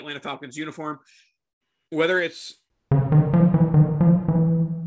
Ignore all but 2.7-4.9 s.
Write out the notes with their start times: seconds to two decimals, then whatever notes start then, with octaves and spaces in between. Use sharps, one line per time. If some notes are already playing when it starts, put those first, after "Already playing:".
2.91 C#3
3.12 D#3
3.33 F3
3.54 E3
3.74 D#3
4.01 F3
4.28 E3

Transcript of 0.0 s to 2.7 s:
Atlanta Falcons uniform, whether it's